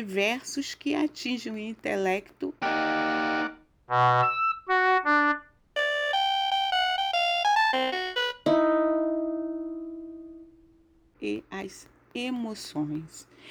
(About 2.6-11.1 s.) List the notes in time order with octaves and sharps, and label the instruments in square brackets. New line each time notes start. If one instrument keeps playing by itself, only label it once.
[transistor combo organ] A#3 D5 F#5 [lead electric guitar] D#4 G4
[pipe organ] B2
E6
F#4
D4
[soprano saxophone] D5
G5
G5
F#5
G5
F5
G#5
A5
C4
F#4
B4
[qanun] D#4 E4